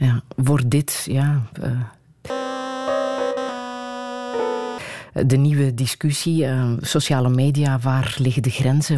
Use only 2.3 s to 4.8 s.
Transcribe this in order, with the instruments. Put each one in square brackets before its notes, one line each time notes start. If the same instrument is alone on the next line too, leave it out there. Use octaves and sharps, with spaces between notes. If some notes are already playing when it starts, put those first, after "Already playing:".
Already playing: [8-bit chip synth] C4 [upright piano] B4 C#5 D5
[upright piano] C#5 D#5
B4 C#5
[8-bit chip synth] C4
B3
[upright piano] A#4
A4 B4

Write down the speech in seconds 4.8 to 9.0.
de nieuwe discussie, uh, sociale media, waar liggen de grenzen?